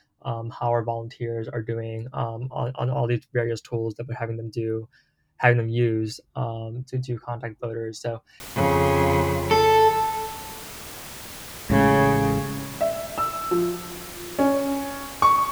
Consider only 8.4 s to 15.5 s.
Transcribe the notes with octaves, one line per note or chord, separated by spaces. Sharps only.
F2 C#3
A4
A1 A2 C#3 G#3
E5
E6
F3
C#4
C#6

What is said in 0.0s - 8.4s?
um, how our volunteers are doing um, on, on all these various tools that we're having them do having them use um, to do contact voters so